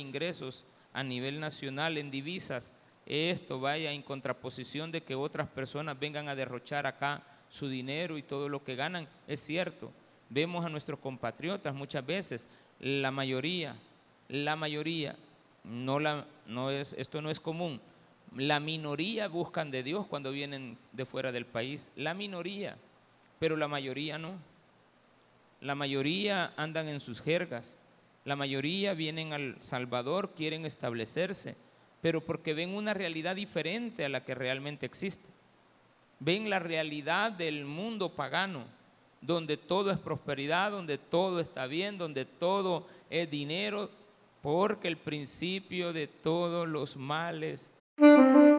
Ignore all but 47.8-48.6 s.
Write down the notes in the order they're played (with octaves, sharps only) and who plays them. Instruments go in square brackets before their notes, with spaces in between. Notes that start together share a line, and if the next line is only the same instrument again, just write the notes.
[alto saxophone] D4
C4
D4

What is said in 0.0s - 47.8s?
ingresos a nivel nacional en divisas, esto vaya en contraposición de que otras personas vengan a derrochar acá su dinero y todo lo que ganan. Es cierto, vemos a nuestros compatriotas muchas veces, la mayoría, la mayoría, no la, no es, esto no es común, la minoría buscan de Dios cuando vienen de fuera del país, la minoría, pero la mayoría no. La mayoría andan en sus jergas, la mayoría vienen al Salvador, quieren establecerse pero porque ven una realidad diferente a la que realmente existe. Ven la realidad del mundo pagano, donde todo es prosperidad, donde todo está bien, donde todo es dinero, porque el principio de todos los males